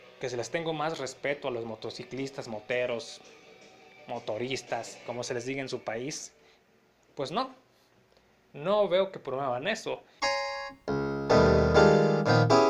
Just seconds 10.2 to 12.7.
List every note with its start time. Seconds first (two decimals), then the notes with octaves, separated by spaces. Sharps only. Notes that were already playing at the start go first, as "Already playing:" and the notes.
10.22 C#5 G#5 A#5 C6 C#6
10.88 C#2
11.30 D#2 B2 D#3 G3 A3 B3
11.75 D#3 G3 G#3 F4 G4 A4
12.26 A#2 D#3 F3 B3 G5
12.50 B3 C#4 E4 G4 G#4